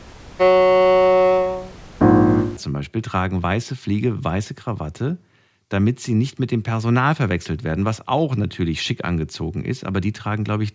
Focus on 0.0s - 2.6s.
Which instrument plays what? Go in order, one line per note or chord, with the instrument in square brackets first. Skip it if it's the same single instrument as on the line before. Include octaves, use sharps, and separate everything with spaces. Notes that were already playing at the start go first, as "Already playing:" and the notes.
[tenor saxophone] F#3
[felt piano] A#1 G#2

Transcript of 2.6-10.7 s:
zum Beispiel, tragen weiße Fliege, weiße Krawatte, damit sie nicht mit dem Personal verwechselt werden, was auch natürlich schick angezogen ist, aber die tragen, glaube ich,